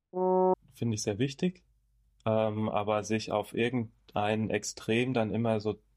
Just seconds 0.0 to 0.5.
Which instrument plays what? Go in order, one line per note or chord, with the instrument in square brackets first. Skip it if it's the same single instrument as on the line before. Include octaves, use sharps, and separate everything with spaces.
[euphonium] F#3